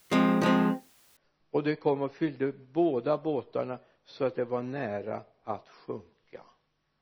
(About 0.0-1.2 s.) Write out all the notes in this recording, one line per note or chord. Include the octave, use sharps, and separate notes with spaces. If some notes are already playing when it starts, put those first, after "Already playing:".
F3 G#3 C4
F3 G#3 C4